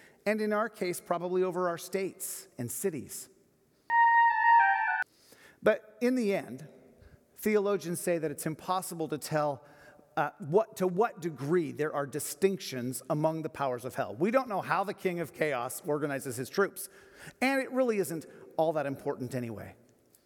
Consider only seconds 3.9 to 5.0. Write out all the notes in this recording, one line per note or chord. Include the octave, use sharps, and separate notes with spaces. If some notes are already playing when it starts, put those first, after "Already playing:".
Already playing: A#5
A5
A#5
G5
A5
F#5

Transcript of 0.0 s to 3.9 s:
and in our case, probably over our states and cities.